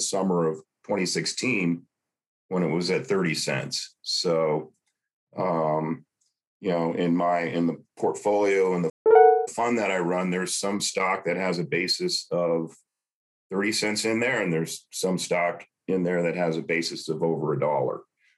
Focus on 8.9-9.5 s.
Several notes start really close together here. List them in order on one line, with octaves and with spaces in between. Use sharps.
A4 A#4 F#5